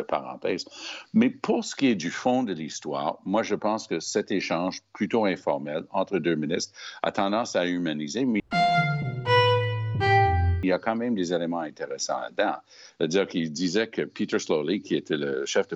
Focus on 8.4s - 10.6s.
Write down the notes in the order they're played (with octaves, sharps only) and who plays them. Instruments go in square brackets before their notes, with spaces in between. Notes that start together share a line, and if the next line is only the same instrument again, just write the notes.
[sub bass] E3 [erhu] F5
[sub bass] D3
B2
[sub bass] A2 [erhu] B4
[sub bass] G2
[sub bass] A2 [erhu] G4
[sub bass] F2